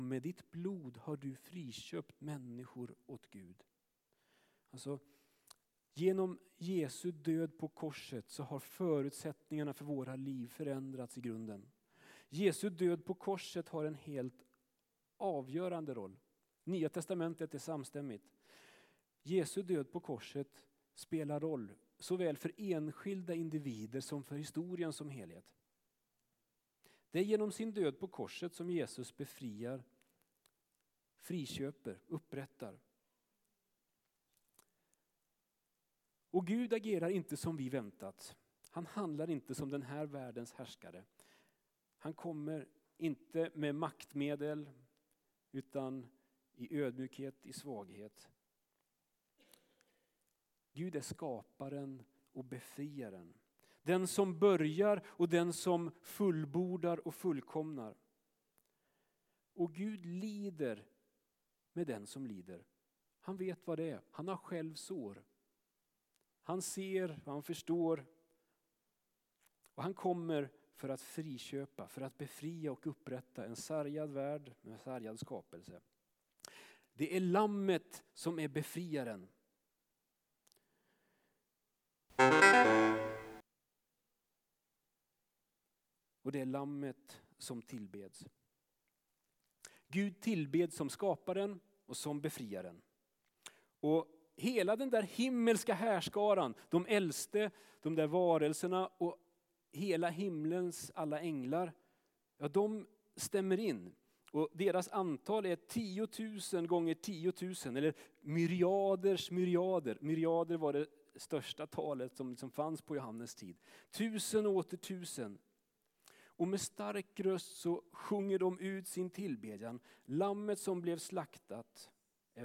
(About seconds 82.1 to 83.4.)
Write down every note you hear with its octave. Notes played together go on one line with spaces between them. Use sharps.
C3
D#3
G3
B3
A2